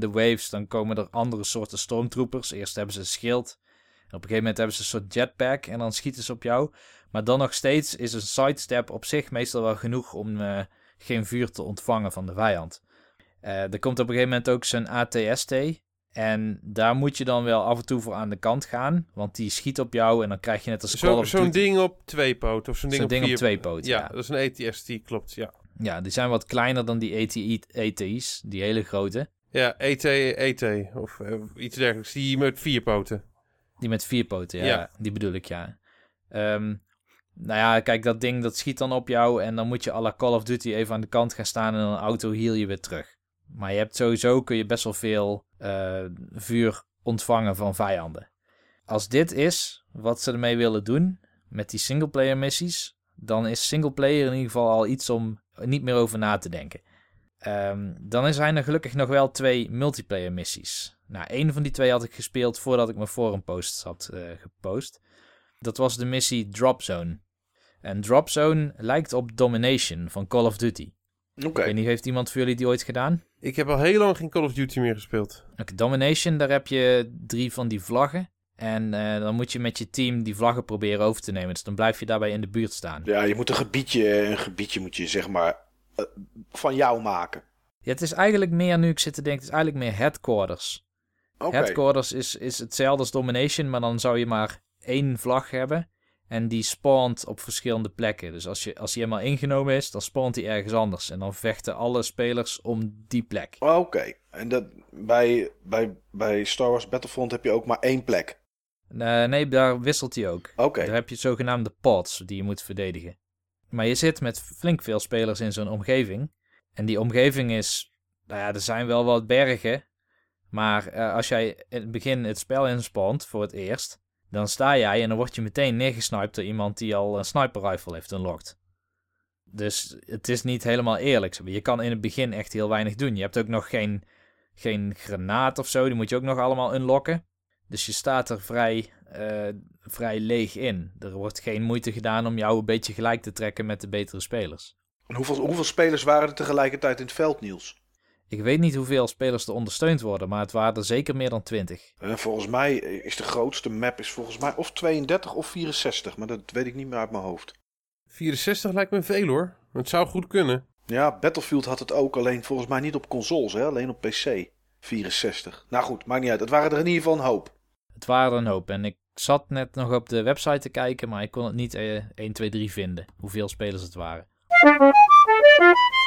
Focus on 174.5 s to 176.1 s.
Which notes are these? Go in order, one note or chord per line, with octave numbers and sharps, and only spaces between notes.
F5
D4
C#4
G#5
D6
A4
D5
F4
B5
C6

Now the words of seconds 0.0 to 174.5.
de waves, dan komen er andere soorten stormtroopers. Eerst hebben ze een schild, en op een gegeven moment hebben ze een soort jetpack en dan schieten ze op jou. Maar dan nog steeds is een sidestep op zich meestal wel genoeg om uh, geen vuur te ontvangen van de vijand. Uh, er komt op een gegeven moment ook zijn ATST. En daar moet je dan wel af en toe voor aan de kant gaan. Want die schiet op jou en dan krijg je net als Zo'n zo ding op twee poten of zo'n ding, zo op, ding op twee poten. Ja, dat is een ATST, klopt, ja. Ja, die zijn wat kleiner dan die ATI's, die hele grote. Ja, ET, ET of uh, iets dergelijks. Die met vier poten. Die met vier poten, ja. ja. Die bedoel ik, ja. Um, nou ja, kijk, dat ding dat schiet dan op jou en dan moet je à la Call of Duty even aan de kant gaan staan en dan auto heal je weer terug. Maar je hebt sowieso, kun je best wel veel uh, vuur ontvangen van vijanden. Als dit is wat ze ermee willen doen met die singleplayer missies, dan is singleplayer in ieder geval al iets om niet meer over na te denken. Um, dan zijn er gelukkig nog wel twee multiplayer missies. Nou, één van die twee had ik gespeeld voordat ik mijn forum posts had uh, gepost. Dat was de missie Drop Zone. En Drop Zone lijkt op Domination van Call of Duty. Oké. Okay. Ik weet niet, heeft iemand voor jullie die ooit gedaan? Ik heb al heel lang geen Call of Duty meer gespeeld. Okay, Domination, daar heb je drie van die vlaggen. En uh, dan moet je met je team die vlaggen proberen over te nemen. Dus dan blijf je daarbij in de buurt staan. Ja, je moet een gebiedje, een gebiedje moet je zeg maar uh, van jou maken. Ja, het is eigenlijk meer, nu ik zit te denken, het is eigenlijk meer headquarters. Okay. Headquarters is, is hetzelfde als Domination, maar dan zou je maar één vlag hebben. En die spawnt op verschillende plekken. Dus als, je, als die helemaal ingenomen is, dan spawnt hij ergens anders. En dan vechten alle spelers om die plek. Oké. En dat, bij, bij, bij Star Wars Battlefront heb je ook maar één plek? Uh, nee, daar wisselt hij ook. Oké. Daar heb je zogenaamde pods die je moet verdedigen. Maar je zit met flink veel spelers in zo'n omgeving. En die omgeving is... Nou ja, er zijn wel wat bergen. Maar uh, als jij in het begin het spel inspant voor het eerst dan sta jij en dan word je meteen neergesniped door iemand die al een sniper rifle heeft unlocked. Dus het is niet helemaal eerlijk. Je kan in het begin echt heel weinig doen. Je hebt ook nog geen, geen granaat of zo. Die moet je ook nog allemaal unlocken. Dus je staat er vrij, uh, vrij leeg in. Er wordt geen moeite gedaan om jou een beetje gelijk te trekken met de betere spelers. En hoeveel, hoeveel spelers waren er tegelijkertijd in het veld, Niels? Ik weet niet hoeveel spelers er ondersteund worden, maar het waren er zeker meer dan 20. En volgens mij is de grootste map is volgens mij of 32 of 64, maar dat weet ik niet meer uit mijn hoofd. 64 lijkt me veel hoor. Het zou goed kunnen. Ja, Battlefield had het ook, alleen volgens mij niet op consoles, hè? alleen op PC. 64. Nou goed, maakt niet uit. Het waren er in ieder geval een hoop. Het waren er een hoop. En ik zat net nog op de website te kijken, maar ik kon het niet eh, 1, 2, 3 vinden. Hoeveel spelers het waren.